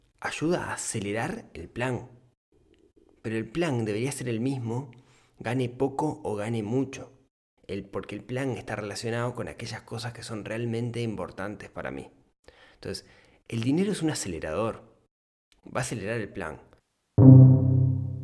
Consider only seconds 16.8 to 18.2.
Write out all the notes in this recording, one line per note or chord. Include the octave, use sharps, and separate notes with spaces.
G2 C3